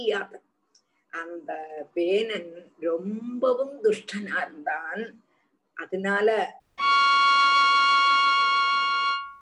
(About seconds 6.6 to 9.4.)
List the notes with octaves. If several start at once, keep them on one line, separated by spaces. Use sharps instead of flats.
C#6 F6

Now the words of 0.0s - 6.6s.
அந்த வேனன் ரொம்பவும் துஷ்டனா இருந்தான். அதனால